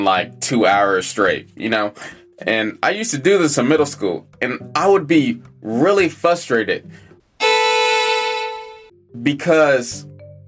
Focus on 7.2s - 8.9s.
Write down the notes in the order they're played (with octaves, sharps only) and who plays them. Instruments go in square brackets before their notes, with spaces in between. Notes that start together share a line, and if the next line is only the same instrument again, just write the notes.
[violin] A4 B4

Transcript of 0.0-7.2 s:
like two hours straight, you know? And I used to do this in middle school, and I would be really frustrated